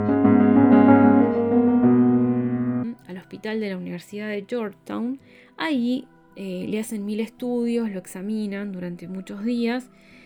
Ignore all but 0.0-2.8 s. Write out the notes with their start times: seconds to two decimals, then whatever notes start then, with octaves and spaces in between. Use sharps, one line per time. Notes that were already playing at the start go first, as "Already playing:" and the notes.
Already playing: G#2
0.09 G#3 C#4
0.24 G#2 B3
0.40 G#3
0.56 G#2 C#4
0.63 B3
0.71 G#3 C#4
0.88 G#2 C#4
1.04 G#3
1.20 A#3
1.35 A#3
1.51 A#3 B3
1.67 A#3
1.83 B2